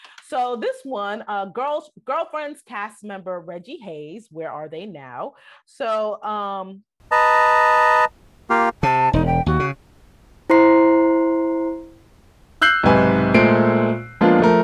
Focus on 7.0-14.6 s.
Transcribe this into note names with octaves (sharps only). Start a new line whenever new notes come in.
B4 D#5 A5 A#5
A#3 F4 G4 F5
C3 A5
E1 D#4
G5
D#2 F#4
C#3
E4 C5 A#5 C6 C7
E6 F#6 G6 C7 F#7
B1 G#2 C3 B4 G#5
A#2 G#3 A3 C5 C7 D7
F3 G#3 A#3 B3 D4 F4
F3 A3 A#4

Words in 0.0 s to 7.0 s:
So this one, uh, girls, girlfriends cast member Reggie Hayes. Where are they now? So um,